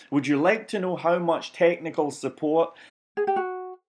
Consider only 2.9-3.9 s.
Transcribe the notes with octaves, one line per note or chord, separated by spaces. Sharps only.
G#4
G4
F#4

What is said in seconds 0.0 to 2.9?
Would you like to know how much technical support